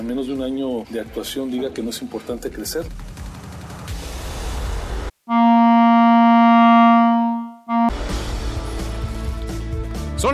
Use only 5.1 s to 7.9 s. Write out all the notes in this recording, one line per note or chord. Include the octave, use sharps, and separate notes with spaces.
A#3
A#3